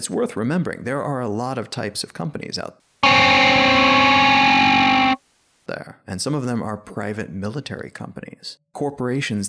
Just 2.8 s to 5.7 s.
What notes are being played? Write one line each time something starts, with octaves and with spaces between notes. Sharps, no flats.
C4 C#4